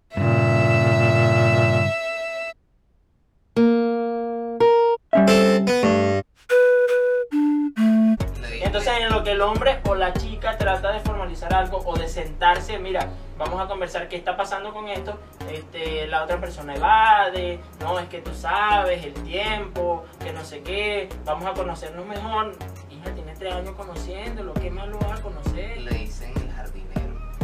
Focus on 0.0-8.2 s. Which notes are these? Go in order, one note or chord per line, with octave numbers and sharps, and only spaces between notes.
G2 A#2 C#3 E5 E6
A#3
A#4
G3 C#4 E5
C4 A4
B3
G2 A3
B4
B4
D4
A3